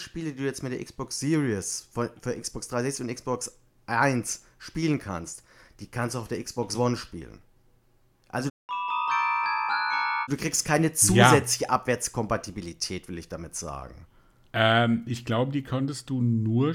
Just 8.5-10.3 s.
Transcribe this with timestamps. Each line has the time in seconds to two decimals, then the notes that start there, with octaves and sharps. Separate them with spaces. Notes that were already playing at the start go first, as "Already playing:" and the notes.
8.69 B5 D6 E7
8.88 A#5 C#6 D#6 D#7
9.08 A#5 C#6 E6 G6 A6 D7
9.44 A5 A#5 G#6
9.69 G#5 F6 F#6 G#6
9.90 G#5 A#5 D6 F#6 C#7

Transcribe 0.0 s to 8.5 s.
Spiele, die du jetzt mit der Xbox Series für, für Xbox 360 und Xbox 1 spielen kannst, die kannst du auf der Xbox One spielen. Also